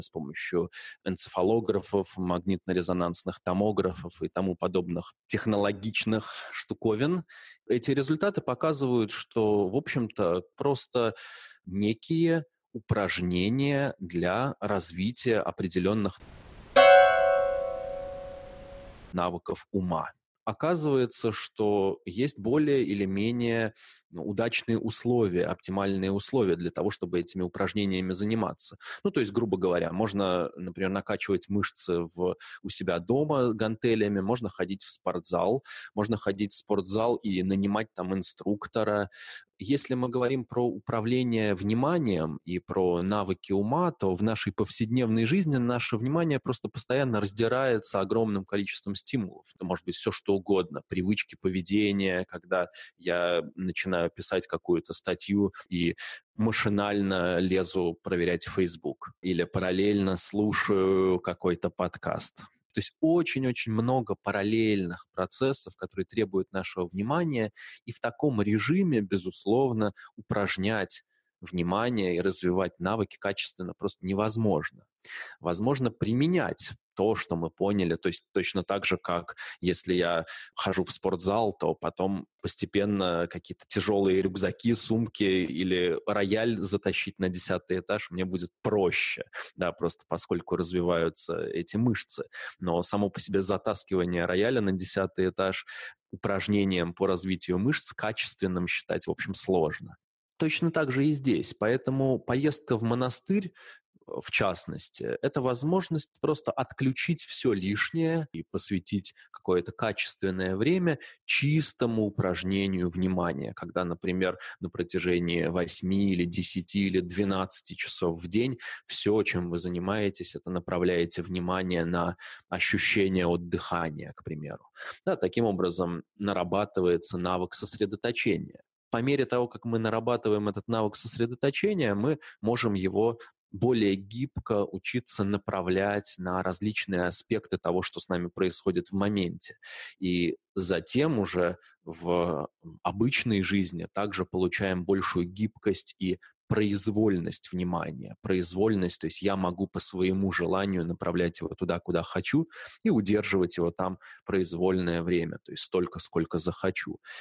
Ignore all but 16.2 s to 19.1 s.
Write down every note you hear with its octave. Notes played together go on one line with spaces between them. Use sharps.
C5 C#5 E5 F#5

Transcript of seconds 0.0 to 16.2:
с помощью энцефалографов, магнитно-резонансных томографов и тому подобных технологичных штуковин. Эти результаты показывают, что, в общем-то, просто некие упражнения для развития определенных